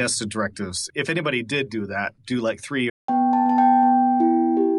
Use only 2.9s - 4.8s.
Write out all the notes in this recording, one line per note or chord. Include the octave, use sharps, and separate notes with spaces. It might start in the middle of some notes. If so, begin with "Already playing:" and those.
B3 G5
A5
B3 A5
G5
B3
E4
G4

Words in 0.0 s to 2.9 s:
nested directives. If anybody did do that, do like three